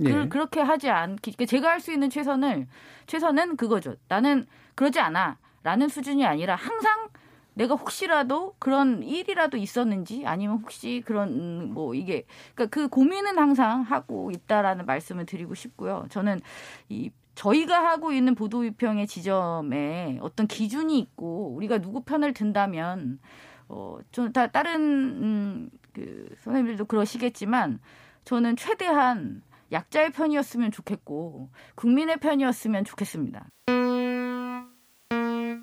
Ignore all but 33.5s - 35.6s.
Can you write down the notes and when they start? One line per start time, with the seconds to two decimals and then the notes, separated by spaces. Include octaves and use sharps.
33.68 B3
35.11 A#3